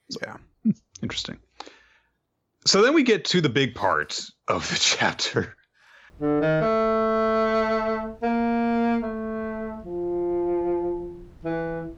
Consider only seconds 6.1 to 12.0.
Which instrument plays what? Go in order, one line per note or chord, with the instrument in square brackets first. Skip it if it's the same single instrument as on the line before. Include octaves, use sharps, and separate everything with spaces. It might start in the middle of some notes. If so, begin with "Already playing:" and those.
[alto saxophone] D3
D#3
A3
A#3
A3
F3
E3